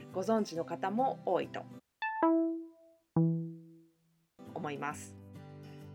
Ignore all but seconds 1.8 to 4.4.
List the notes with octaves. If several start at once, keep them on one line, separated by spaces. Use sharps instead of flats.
A5
E4
E3